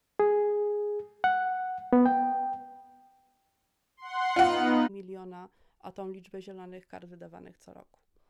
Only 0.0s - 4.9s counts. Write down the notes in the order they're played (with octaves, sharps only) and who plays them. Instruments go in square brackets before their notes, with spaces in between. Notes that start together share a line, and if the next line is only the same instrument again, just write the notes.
[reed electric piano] G#4
F#5
B3
G5
[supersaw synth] F#5 C6
[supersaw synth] B3 D#4 [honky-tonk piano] F4 F#5